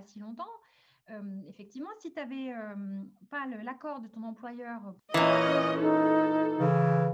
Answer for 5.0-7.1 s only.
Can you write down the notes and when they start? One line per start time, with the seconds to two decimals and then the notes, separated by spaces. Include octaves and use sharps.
5.14 A#2 E3 C#4 D#5
5.80 D#4 A4
6.60 C#3 E3